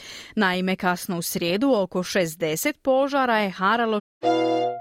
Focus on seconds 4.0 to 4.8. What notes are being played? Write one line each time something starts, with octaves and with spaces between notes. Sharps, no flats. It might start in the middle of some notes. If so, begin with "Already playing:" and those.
B2 E4 F5